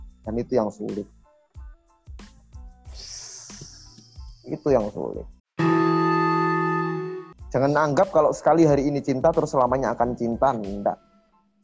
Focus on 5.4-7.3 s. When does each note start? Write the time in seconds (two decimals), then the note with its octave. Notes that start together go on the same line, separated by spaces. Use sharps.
5.59 E3 F#4 G#4 A5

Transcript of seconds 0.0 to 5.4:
Dan itu yang sulit. Itu yang sulit.